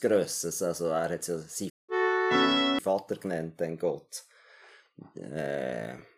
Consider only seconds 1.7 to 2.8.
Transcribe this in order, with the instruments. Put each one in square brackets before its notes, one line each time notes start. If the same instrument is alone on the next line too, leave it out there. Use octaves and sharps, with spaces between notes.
[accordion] F#4 A4
[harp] B3 C#4 [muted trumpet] E5